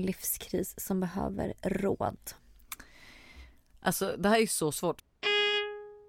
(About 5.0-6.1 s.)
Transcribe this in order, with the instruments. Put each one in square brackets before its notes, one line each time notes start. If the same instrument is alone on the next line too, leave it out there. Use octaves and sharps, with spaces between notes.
[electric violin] G#4